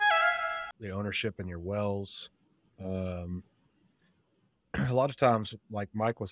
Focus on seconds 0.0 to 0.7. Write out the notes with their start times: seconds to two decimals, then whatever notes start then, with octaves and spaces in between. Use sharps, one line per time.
0.01 G#5
0.11 E5
0.22 F5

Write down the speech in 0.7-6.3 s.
the ownership in your wells. Um, a lot of times, like Mike was